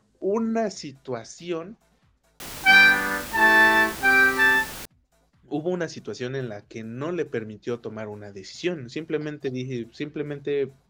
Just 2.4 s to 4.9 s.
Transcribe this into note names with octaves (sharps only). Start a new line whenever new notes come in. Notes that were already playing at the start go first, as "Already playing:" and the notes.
G3 B3 D4 G5
A3 E4 G4 A5
C4 G4 G5
A5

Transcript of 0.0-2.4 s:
una situación,